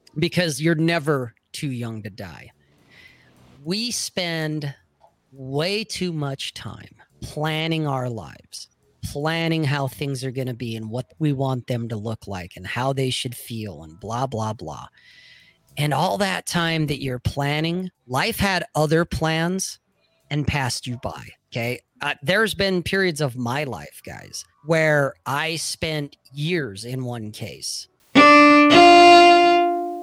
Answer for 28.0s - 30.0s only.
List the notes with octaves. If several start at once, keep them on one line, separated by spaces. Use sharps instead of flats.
D4
F4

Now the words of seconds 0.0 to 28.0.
because you're never too young to die. We spend way too much time planning our lives, planning how things are going to be and what we want them to look like and how they should feel and blah, blah, blah. And all that time that you're planning, life had other plans and passed you by. Okay. Uh, there's been periods of my life, guys, where I spent years in one case,